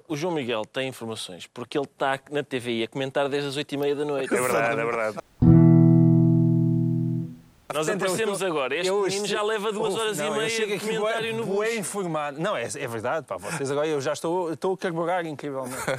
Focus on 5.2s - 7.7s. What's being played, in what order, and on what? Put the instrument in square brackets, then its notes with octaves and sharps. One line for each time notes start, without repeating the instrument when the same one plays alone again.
[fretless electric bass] B2 E3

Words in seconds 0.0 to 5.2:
O João Miguel tem informações porque ele está na TV a comentar desde as 8h30 da noite. É verdade, é verdade.